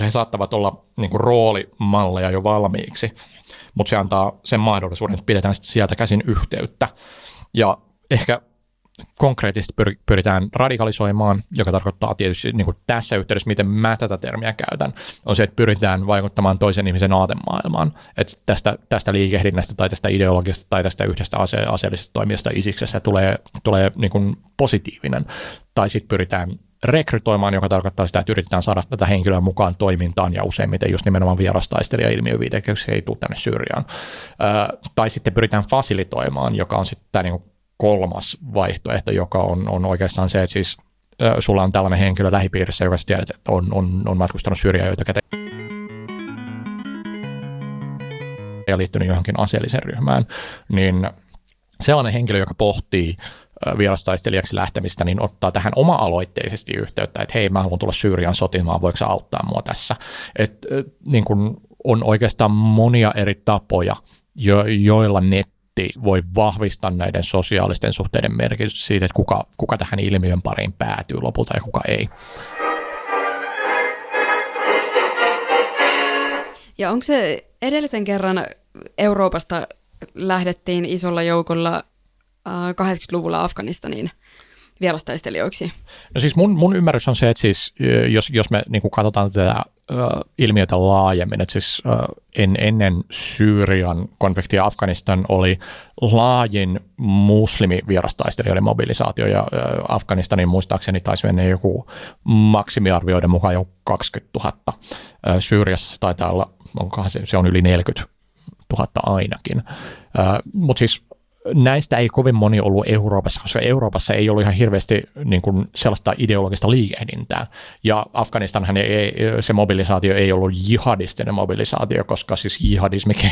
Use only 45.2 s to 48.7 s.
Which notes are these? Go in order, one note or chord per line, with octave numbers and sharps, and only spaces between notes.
G#3 G#4
A2 F#4
G#4
G#3
A2
G#3 F#4
E4
A2 C#4
B3
A2
G#3
B3
G#3 C#4
E4
G#3 E4
G#4
C#3 B4
C#3
G#3
C#3
C#3 B4
A4
C#3 B4
G#2